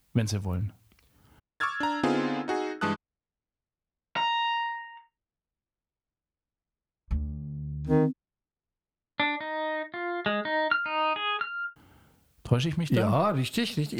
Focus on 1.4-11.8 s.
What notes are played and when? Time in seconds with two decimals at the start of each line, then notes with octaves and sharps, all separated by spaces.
1.60 C#6 D6 E6 F6 G#6 A6
1.80 D4 A#5
2.03 D3 B3 C4 D#4 F4 G#4
2.48 D#4 F#4 G#4
2.81 G2 E3 G#3 A5 D#6 F#6
4.17 A#5
7.11 D2
7.87 D#3 C4
9.20 D4
9.41 D#4
9.94 F4
10.26 G#3
10.45 D#4
10.71 F6
10.86 D#4
11.16 G#4
11.41 F6